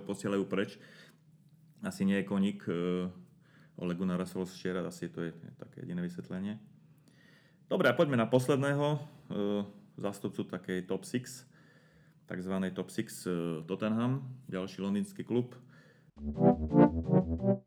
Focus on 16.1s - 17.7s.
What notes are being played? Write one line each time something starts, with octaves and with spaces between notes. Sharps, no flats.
D2
C3 E3 G3 B3
D#2
D3 F3 A#3 D4
E2
C3 D#3 F#3
E2
B2 G3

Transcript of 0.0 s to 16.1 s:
posielajú preč. Asi nie je koník e, Olegu narasol včera, asi to je také jediné vysvetlenie. Dobre, a poďme na posledného e, zástupcu takej top 6, takzvanej top 6 e, Tottenham, ďalší londýnsky klub.